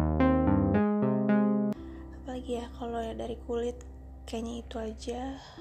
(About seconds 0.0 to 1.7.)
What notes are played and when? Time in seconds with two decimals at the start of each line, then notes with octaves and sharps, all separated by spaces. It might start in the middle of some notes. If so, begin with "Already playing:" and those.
Already playing: D#2
0.20 C4
0.47 G2
0.74 G#3
1.02 C3
1.29 G#3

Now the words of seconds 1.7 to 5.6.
apalagi ya? Kalau ya dari kulit kayaknya itu aja.